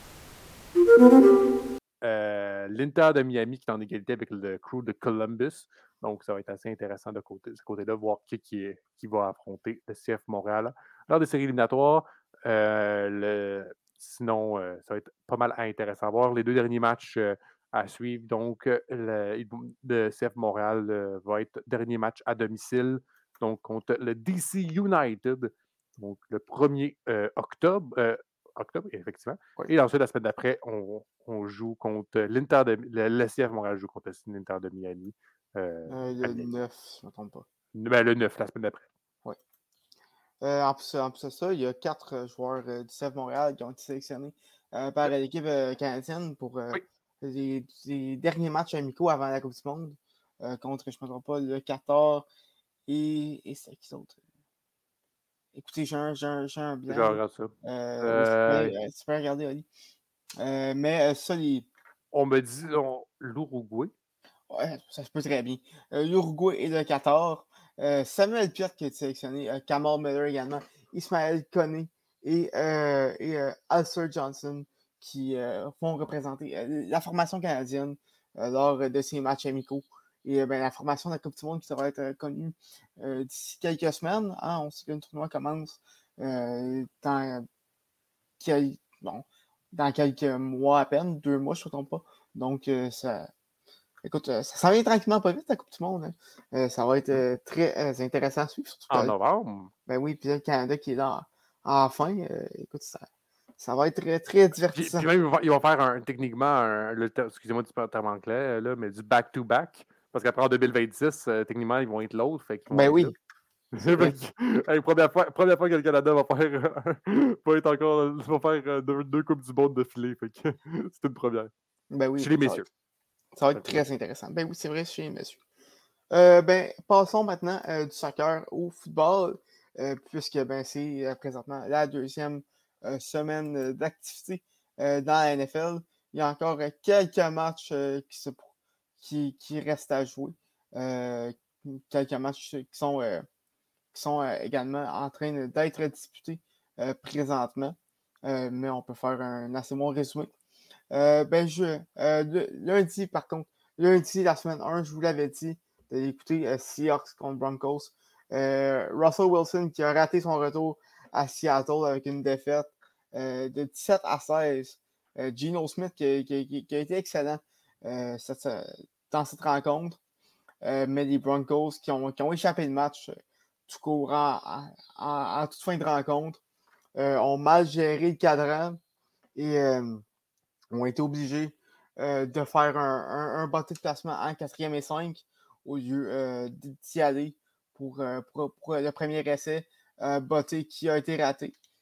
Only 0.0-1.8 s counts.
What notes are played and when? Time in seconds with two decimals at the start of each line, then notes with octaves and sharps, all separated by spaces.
0.75 F4
0.87 A#4
0.98 B3
1.10 C4
1.22 G4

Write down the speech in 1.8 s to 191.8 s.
euh, L'Inter de Miami qui est en égalité avec le crew de Columbus. Donc, ça va être assez intéressant de, ce côté-là, voir qui, qui, qui, va affronter le CF Montréal lors des séries éliminatoires. Euh, sinon, euh, ça va être pas mal intéressant à voir. Les deux derniers matchs euh, à suivre. Donc, le, le CF Montréal euh, va être dernier match à domicile, donc contre le DC United. Donc, le 1er octobre, octobre, effectivement. Oui. Et ensuite, la semaine d'après, on, on, joue contre l'Inter de le, le CF Montréal joue contre l'Inter de Miami. Euh, euh, le 9, si je ne me trompe pas. Ben, le 9, la semaine d'après. Oui. Euh, en, plus, en, plus, de ça, il y a quatre joueurs du CF Montréal qui ont été sélectionnés par l'équipe canadienne pour oui. Les, les, derniers matchs amicaux avant la Coupe du Monde contre, je ne me trompe pas, le 14 et, et c'est qui d'autre? Écoutez, j'ai un, un, un blanc. Je regarde ça. Euh, euh... Tu, peux, regarder. Euh, mais ça, les... On me dit l'Uruguay. Ouais, ça se peut très bien. Euh, L'Uruguay et le Qatar. Euh, Samuel Piot qui a été sélectionné. Euh, Kamal Miller également. Ismaël Koné et, et Alcer Johnson qui vont représenter la formation canadienne lors de ces matchs amicaux. Et ben, la formation de la Coupe du Monde qui devrait être connue euh, d'ici quelques semaines. Hein, on sait que le tournoi commence euh, dans, quel, bon, dans quelques mois à peine, deux mois, je ne me trompe pas. Donc, euh, ça. Écoute, ça s'en vient tranquillement pas vite, la Coupe du Monde. Hein. ça va être très intéressant à suivre. En novembre? Ben oui, puis le Canada qui est là enfin. écoute, ça, ça va être très, très divertissant. Puis, puis même, ils vont faire un, techniquement, un, excusez-moi du terme anglais, là, mais du back-to-back. -back, parce qu'après en 2026, euh, techniquement, ils vont être l'autre. Ben oui. hey, première, fois, première fois que le Canada va faire, va être encore, va faire euh, deux, deux, Coupes du Monde de filet. c'est une première. Ben oui. Chez les messieurs. Ça va être, ça va être très intéressant. Ben oui, c'est vrai, chez les messieurs. Euh, ben, passons maintenant euh, du soccer au football, euh, puisque ben, c'est euh, présentement la deuxième semaine d'activité dans la NFL. Il y a encore quelques matchs qui se qui, qui reste à jouer. Euh, quelques matchs qui sont, euh, qui sont euh, également en train d'être disputés euh, présentement. Euh, mais on peut faire un assez bon résumé. ben, je, lundi, par contre, lundi, la semaine 1, je vous l'avais dit d'écouter Seahawks contre Broncos. Russell Wilson qui a raté son retour à Seattle avec une défaite de 17 à 16. Gino Smith qui, a été excellent euh, cette, dans cette rencontre. Euh, mais les Broncos qui ont, qui ont, échappé le match euh, tout courant en, toute fin de rencontre. ont mal géré le cadran et ont été obligés de faire un, un, de placement en quatrième et 5 au lieu d'y aller pour, le premier essai, botté qui a été raté.